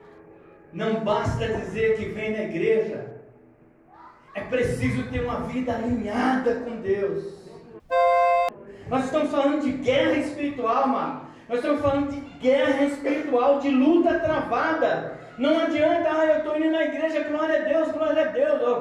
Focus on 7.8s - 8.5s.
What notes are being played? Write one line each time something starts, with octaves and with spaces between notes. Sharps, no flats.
C5 F5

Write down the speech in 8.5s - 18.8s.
Nós estamos falando de guerra espiritual, mano. Nós estamos falando de guerra espiritual, de luta travada. Não adianta, ah, eu estou indo na igreja, glória a Deus, glória a Deus, oh,